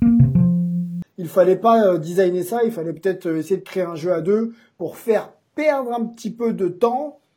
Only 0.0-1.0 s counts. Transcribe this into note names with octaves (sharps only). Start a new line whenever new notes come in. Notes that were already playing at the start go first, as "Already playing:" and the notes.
A#3
C3
F3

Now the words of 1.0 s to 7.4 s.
il fallait pas euh, designer ça, il fallait peut-être euh, essayer de créer un jeu à deux pour faire perdre un petit peu de temps.